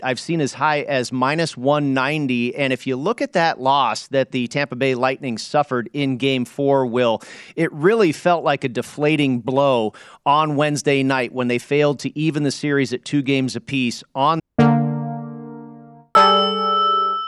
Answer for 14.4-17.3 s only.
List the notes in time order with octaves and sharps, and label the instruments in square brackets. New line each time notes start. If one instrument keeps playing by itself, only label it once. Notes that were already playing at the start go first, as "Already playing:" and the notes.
[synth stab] D3 A#3
[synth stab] G3 G#4 A4 [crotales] E6